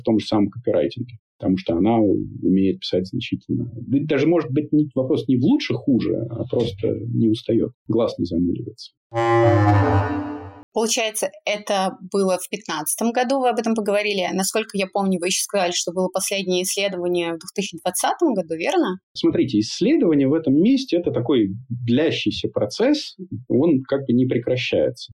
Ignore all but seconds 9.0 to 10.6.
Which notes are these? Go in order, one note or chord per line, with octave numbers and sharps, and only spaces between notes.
A#2
G#2
G#2
G2
F2
G2